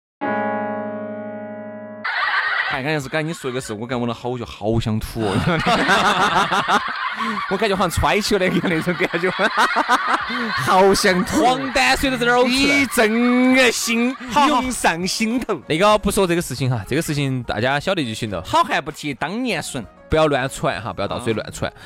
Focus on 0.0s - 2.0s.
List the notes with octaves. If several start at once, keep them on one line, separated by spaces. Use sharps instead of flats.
A2 G#3 C#4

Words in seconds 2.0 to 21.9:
看，刚才是刚才你说一个事，我感觉我的好久好想吐哦，我感觉好像揣起了一个那种感觉，好想吐，黄疸水都在那儿一阵恶心涌上心头。那个不说这个事情哈，这个事情大家晓得就行了。好汉不提当年损。不要乱传哈，不要到处乱传。